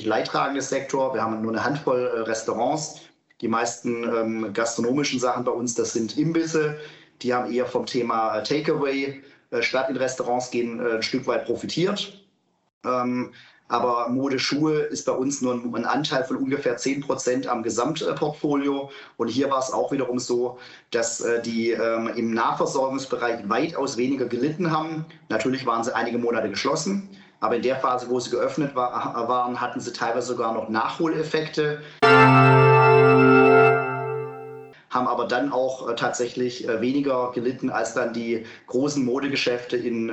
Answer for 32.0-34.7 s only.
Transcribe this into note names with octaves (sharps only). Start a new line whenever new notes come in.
C3 G4 A4 F5 E6 E7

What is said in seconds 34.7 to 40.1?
haben aber dann auch äh, tatsächlich äh, weniger gelitten als dann die großen Modegeschäfte in